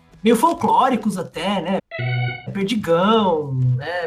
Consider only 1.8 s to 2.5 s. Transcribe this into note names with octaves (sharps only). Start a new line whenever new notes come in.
E5
B2 F#5